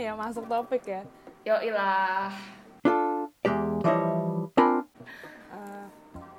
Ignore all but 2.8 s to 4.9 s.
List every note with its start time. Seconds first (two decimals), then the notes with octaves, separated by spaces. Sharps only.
2.85 D4 F4 G#4 A4
3.45 E2 G#3 G4 D5
3.84 E3 F3 G3 E4 C#5 D#5
4.57 C4 D4 F4 A#4 G#5 B5